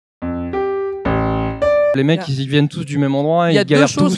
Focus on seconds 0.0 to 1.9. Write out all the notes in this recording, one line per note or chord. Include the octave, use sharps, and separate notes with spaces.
F2
G4
A1
D5